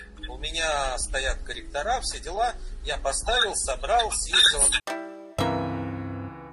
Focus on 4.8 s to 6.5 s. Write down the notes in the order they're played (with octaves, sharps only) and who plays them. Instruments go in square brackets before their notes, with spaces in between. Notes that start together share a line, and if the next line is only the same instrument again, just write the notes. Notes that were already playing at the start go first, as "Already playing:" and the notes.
[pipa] G3 E4
[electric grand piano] C#2 E3 B4 [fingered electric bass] G2 C4 [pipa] A#3 E5